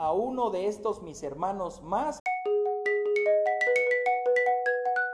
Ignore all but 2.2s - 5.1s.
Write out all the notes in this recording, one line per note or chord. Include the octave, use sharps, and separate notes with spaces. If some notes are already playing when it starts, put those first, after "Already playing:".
F#5 C#7
G#4
F#5
G#4 B6
G#4
C#7
D#5
F#5 B6
B6
B4
C#7
B4 B6
F#5 C#7
B4
B6
F#5
B4 G#6
F#5
F#6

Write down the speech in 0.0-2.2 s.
a uno de estos mis hermanos más